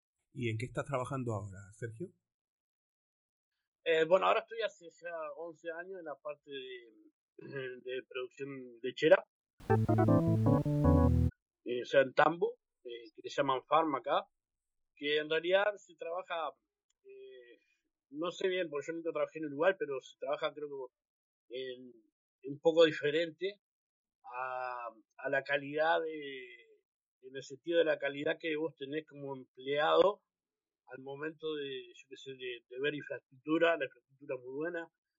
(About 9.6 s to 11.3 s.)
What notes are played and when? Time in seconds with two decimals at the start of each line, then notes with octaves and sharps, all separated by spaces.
9.70 A2 G4 A4
9.89 A2 D#4 F4
9.98 E4 F#4
10.08 E3 C4 D4
10.27 A2
10.46 D3 B3 C#4
10.65 D3
10.84 E2 B3 C#4
11.04 B2